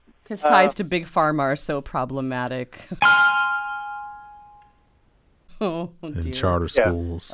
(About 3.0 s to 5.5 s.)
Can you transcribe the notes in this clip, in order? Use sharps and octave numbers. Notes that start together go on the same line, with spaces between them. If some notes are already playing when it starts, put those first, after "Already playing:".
G#5 C6 F6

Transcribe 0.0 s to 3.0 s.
His ties to Big Pharma are so problematic.